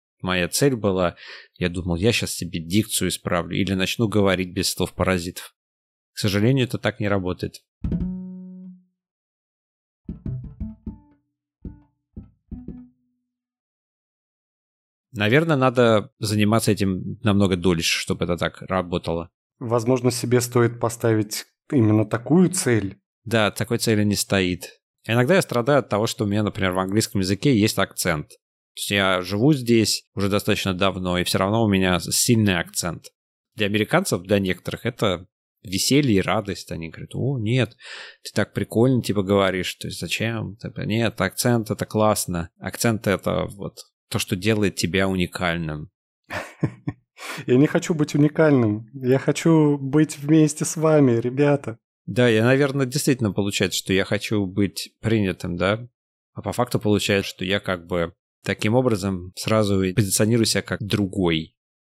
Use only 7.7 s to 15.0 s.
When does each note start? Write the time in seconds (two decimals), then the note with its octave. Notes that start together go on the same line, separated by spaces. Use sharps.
7.84 D3
7.92 E3
8.00 F#3
10.09 D3
10.26 C3
10.44 D3
10.60 A3
10.87 D4
11.65 D4
12.17 C4
12.52 B3
12.68 B3